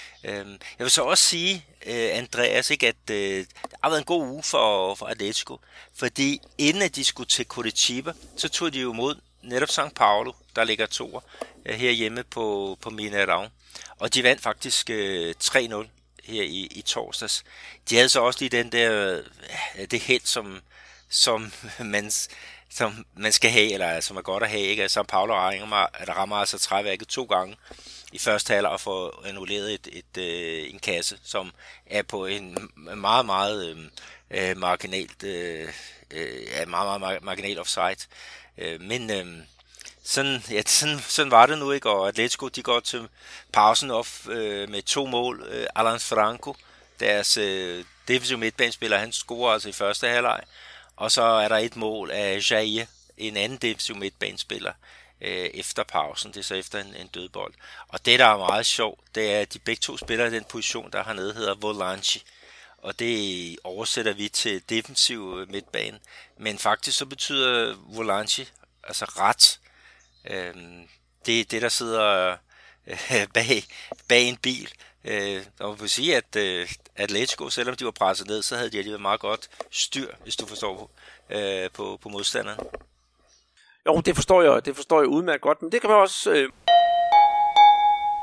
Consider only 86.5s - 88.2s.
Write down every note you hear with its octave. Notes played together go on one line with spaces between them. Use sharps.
F5
G#5
G#5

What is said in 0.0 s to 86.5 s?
Øhm, jeg vil så også sige, øh, Andreas, ikke, at øh, det har været en god uge for, for Atletico. Fordi inden at de skulle til Curitiba, så tog de jo mod netop São Paulo, der ligger to øh, herhjemme på, på Mineirão. Og de vandt faktisk øh, 3-0 her i, i torsdags. De havde så også lige den der, øh, det held, som, som man, som man skal have, eller som er godt at have, ikke? Som Paulo rammer, der rammer altså træværket to gange i første halvleg og får annulleret et, et, øh, en kasse, som er på en meget, meget øh, øh marginalt, øh, øh er meget, meget marginal offside. Øh, men øh, sådan, ja, sådan, sådan var det nu ikke, og Atletico de går til pausen op øh, med to mål. Øh, Alan Franco, deres øh, defensive midtbanespiller, han scorer altså i første halvleg, og så er der et mål af Jair, en anden defensiv midtbanespiller, øh, efter pausen. Det er så efter en, en dødbold. Og det, der er meget sjovt, det er, at de begge to spiller i den position, der hernede hedder Volanchi. Og det oversætter vi til defensiv øh, midtbane. Men faktisk så betyder Volanchi, altså ret, Øh, det er det, der sidder øh, bag, bag en bil. Øh, og man kan sige, at øh, Atletico, selvom de var presset ned, så havde de alligevel meget godt styr, hvis du forstår, øh, på, på modstanderen. Jo, det forstår jeg, det forstår jeg udmærket godt, men det kan man også øh,